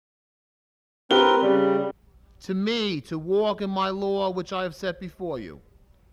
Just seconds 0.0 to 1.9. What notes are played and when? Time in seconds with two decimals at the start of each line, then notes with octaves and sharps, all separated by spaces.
1.11 C4 G4 A#4 B4 G7
1.42 C#3 G3